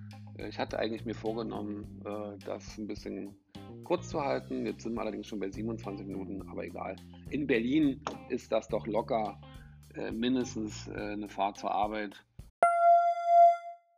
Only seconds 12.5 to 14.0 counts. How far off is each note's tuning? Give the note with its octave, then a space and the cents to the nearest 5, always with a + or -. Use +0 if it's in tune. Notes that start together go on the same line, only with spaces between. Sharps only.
F5 -25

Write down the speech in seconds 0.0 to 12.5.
Äh, ich hatte eigentlich mir vorgenommen, das ein bisschen kurz zu halten. Jetzt sind wir allerdings schon bei 27 Minuten, aber egal. In Berlin ist das doch locker äh, mindestens äh, eine Fahrt zur Arbeit.